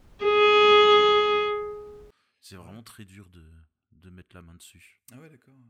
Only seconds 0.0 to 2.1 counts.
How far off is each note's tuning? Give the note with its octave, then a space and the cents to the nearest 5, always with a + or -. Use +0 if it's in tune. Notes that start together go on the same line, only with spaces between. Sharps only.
G#4 +10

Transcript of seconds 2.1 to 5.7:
C'est vraiment très dur de, de mettre la main dessus. Ah ouais, d'accord.